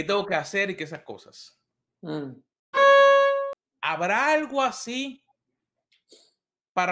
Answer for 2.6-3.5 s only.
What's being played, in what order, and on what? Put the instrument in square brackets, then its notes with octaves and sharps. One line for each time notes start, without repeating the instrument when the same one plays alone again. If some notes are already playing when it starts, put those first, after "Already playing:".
[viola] C#5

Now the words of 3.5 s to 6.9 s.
¿Habrá algo así para